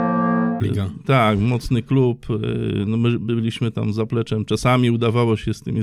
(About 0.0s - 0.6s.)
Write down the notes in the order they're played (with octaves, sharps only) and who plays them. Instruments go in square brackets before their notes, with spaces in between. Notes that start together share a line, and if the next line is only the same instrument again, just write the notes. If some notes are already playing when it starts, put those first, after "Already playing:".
Already playing: [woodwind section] A2 F3 A#3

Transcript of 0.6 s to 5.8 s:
liga. Tak, mocny klub. e, No my byliśmy tam zapleczem. Czasami udawało się z tymi